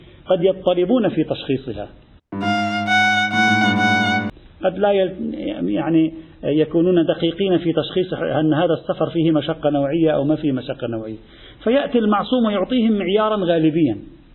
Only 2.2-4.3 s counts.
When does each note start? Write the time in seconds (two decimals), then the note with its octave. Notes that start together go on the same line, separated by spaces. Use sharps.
2.32 G2
2.43 G#2 F5
2.88 F#5
3.33 A2 F#5
3.48 G#2
3.63 G2
3.78 F#5